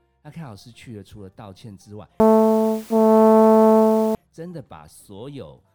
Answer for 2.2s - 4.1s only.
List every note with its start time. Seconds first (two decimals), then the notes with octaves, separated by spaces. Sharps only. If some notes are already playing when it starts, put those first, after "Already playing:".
Already playing: A3
2.92 A3